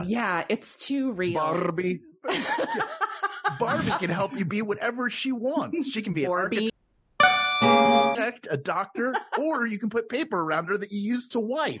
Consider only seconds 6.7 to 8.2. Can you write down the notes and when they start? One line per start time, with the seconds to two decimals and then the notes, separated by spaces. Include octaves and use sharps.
7.20 D5 F#5 D6
7.62 C#3 A#3 B3 G4